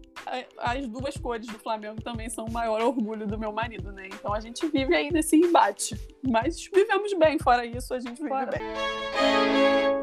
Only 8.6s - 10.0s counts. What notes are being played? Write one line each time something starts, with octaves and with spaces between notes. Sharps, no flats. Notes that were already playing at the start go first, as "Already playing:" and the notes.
Already playing: A3 E4 A4
C#5
A3 C#4 E4 G#4 D#5
C#5